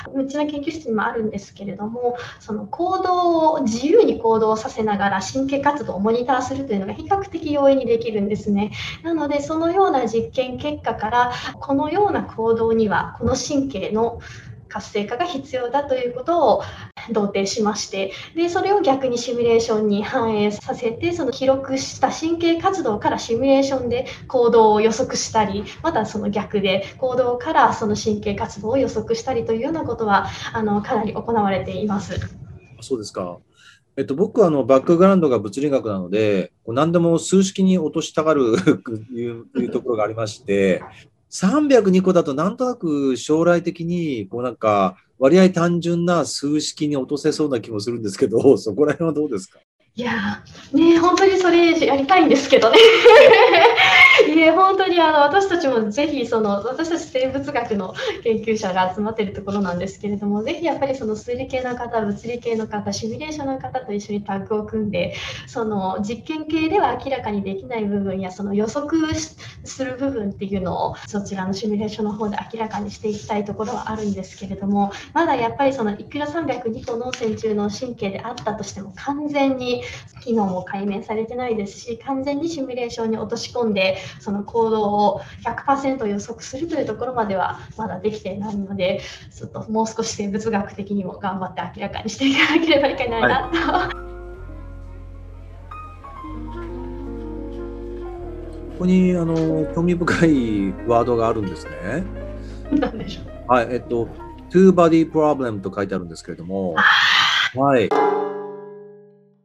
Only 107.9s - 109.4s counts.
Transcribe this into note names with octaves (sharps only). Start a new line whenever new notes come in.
D3 F3 G3 G#4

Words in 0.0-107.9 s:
うちの研究室にもあるんですけれどもその行動を自由に行動させながら神経活動をモニターするというのが比較的容易にできるんですね。なのでそのような実験結果からこのような行動にはこの神経の活性化が必要だということを同定しましてでそれを逆にシミュレーションに反映させてその記録した神経活動からシミュレーションで行動を予測したりまたその逆で行動からその神経活動を予測したりというようなことはあのかなり行われています。そうですか。えっと、僕はあのバックグラウンドが物理学なので、何でも数式に落としたがるいうところがありまして、302個だとなんとなく将来的に、こうなんか、割合単純な数式に落とせそうな気もするんですけど、 そこら辺はどうですか？いやね本当にそれやりたいんですけどね。いえ、本当にあの私たちもぜひその、私たち生物学の研究者が集まっているところなんですけれども、ぜひやっぱりその数理系の方、物理系の方、シミュレーションの方と一緒にタッグを組んで、その実験系では明らかにできない部分や、その予測する部分っていうのを、そちらのシミュレーションの方で明らかにしていきたいところはあるんですけれども、まだやっぱりそのいくら302個の線虫の神経であったとしても、完全に 機能も解明されてないですし、完全にシミュレーションに落とし込んで、その行動を100%予測するというところまではまだできていないので、ちょっともう少し生物学的にも頑張って明らかにしていかなければいけないなと。はいここにあの興味深いワードがあるんですね。何でしょう？はい、えっと、two body problem と書いてあるんですけれども、はい。